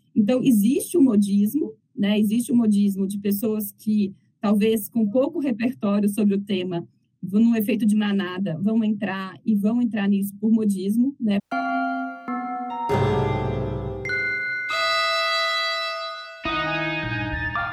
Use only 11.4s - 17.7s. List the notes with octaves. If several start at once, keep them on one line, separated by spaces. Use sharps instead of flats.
C4 F5 F6
B3
A#5
B1 G#2 C3 A3 G4 G#4
F#6 C7
E5 D#6
D#3 D#4 E4 F#5 D#6
G#5
A#1 G2 G6
D#2 A6
F5 G5 D6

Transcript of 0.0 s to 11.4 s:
Então, existe o modismo, né? Existe o modismo de pessoas que, talvez com pouco repertório sobre o tema, no efeito de manada, vão entrar e vão entrar nisso por modismo, né?